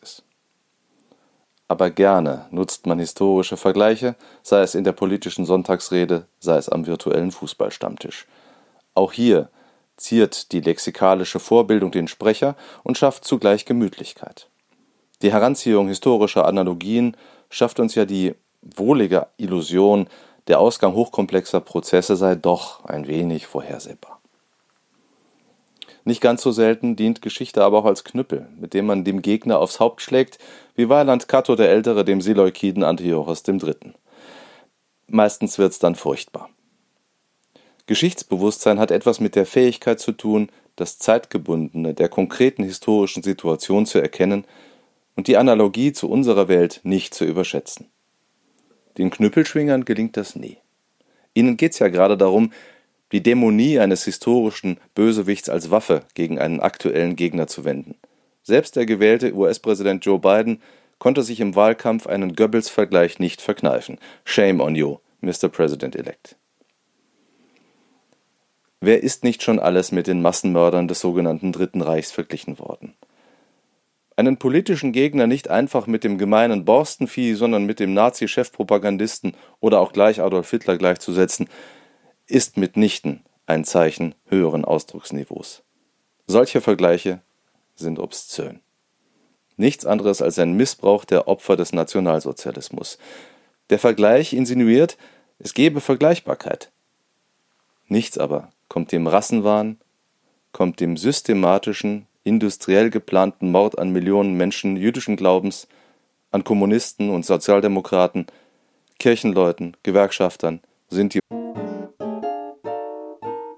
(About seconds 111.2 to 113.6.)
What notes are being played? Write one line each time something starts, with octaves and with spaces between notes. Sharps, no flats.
A#3 E4 F4
F#3 G#3 A3 D4
A3 G4 G#4 C#5 D#5
D4 G#4 F5
D#4 F#4 A4 D5 D#5 F5
D#4 A#4 A5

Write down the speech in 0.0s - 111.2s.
ist. Aber gerne nutzt man historische Vergleiche, sei es in der politischen Sonntagsrede, sei es am virtuellen Fußballstammtisch. Auch hier ziert die lexikalische Vorbildung den Sprecher und schafft zugleich Gemütlichkeit. Die Heranziehung historischer Analogien schafft uns ja die wohlige Illusion, der Ausgang hochkomplexer Prozesse sei doch ein wenig vorhersehbar. Nicht ganz so selten dient Geschichte aber auch als Knüppel, mit dem man dem Gegner aufs Haupt schlägt, wie Weiland Cato der Ältere dem Seleukiden Antiochos III. Meistens wird's dann furchtbar. Geschichtsbewusstsein hat etwas mit der Fähigkeit zu tun, das Zeitgebundene der konkreten historischen Situation zu erkennen und die Analogie zu unserer Welt nicht zu überschätzen. Den Knüppelschwingern gelingt das nie. Ihnen geht's ja gerade darum, die Dämonie eines historischen Bösewichts als Waffe gegen einen aktuellen Gegner zu wenden. Selbst der gewählte US-Präsident Joe Biden konnte sich im Wahlkampf einen Goebbels-Vergleich nicht verkneifen. Shame on you, Mr. President-elect. Wer ist nicht schon alles mit den Massenmördern des sogenannten Dritten Reichs verglichen worden? einen politischen Gegner nicht einfach mit dem gemeinen Borstenvieh, sondern mit dem Nazi-Chefpropagandisten oder auch gleich Adolf Hitler gleichzusetzen, ist mitnichten ein Zeichen höheren Ausdrucksniveaus. Solche Vergleiche sind obszön. Nichts anderes als ein Missbrauch der Opfer des Nationalsozialismus. Der Vergleich insinuiert, es gebe Vergleichbarkeit. Nichts aber kommt dem Rassenwahn, kommt dem systematischen industriell geplanten Mord an Millionen Menschen jüdischen Glaubens, an Kommunisten und Sozialdemokraten, Kirchenleuten, Gewerkschaftern, Sinti